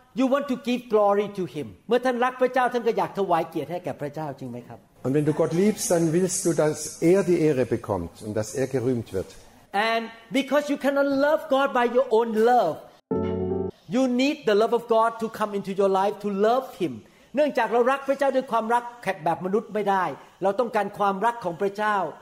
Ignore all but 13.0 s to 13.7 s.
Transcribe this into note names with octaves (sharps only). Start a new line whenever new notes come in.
F#2 F#3 A3 A4
F#4
G4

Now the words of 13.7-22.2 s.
you need the love of God to come into your life to love Him เนื่องจากเรารักพระเจ้าด้วยความรักแค่แบบมนุษย์ไม่ได้เราต้องการความรักของพระเจ้า